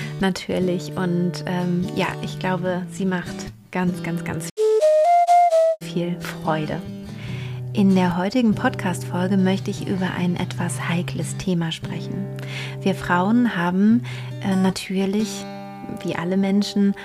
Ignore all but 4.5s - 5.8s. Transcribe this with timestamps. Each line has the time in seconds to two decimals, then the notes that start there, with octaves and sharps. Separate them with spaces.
4.58 A4
4.81 D#5
5.05 F5
5.27 F5
5.51 E5